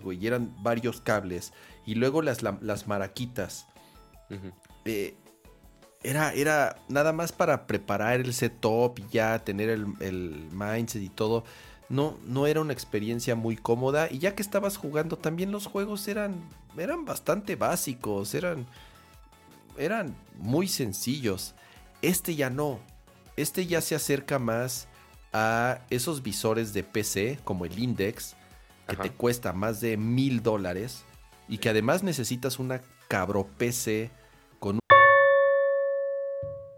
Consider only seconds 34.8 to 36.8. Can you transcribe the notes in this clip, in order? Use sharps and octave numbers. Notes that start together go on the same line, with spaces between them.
C#5 C#6 A6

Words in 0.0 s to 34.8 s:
güey, eran varios cables. Y luego las, las maraquitas. Eh, era, era nada más para preparar el setup y ya tener el, el, mindset y todo. No, no era una experiencia muy cómoda. Y ya que estabas jugando, también los juegos eran, eran bastante básicos, eran, eran muy sencillos. Este ya no. Este ya se acerca más a esos visores de PC como el Index, que te cuesta más de mil dólares y que además necesitas una cabro PC con